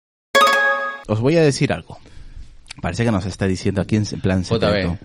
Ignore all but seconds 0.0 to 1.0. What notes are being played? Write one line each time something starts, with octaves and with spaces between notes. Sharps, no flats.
C#5
D#6
C#5
G#5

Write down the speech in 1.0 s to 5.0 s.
Os voy a decir algo. Parece que nos está diciendo aquí en plan secreto.